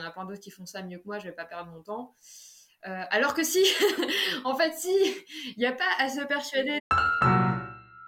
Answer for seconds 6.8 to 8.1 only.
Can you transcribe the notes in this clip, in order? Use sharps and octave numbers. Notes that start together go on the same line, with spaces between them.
E6
F6
C2 A#2 F#3 E6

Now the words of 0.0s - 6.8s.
a plein d'autres qui font ça mieux que moi, je vais pas perdre mon temps. Alors que si, en fait, si, il n'y a pas à se persuader